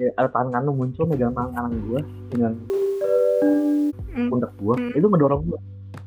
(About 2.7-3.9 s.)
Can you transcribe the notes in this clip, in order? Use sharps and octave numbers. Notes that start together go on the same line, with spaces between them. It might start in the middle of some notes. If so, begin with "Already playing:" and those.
Already playing: G4
B4 D5
D4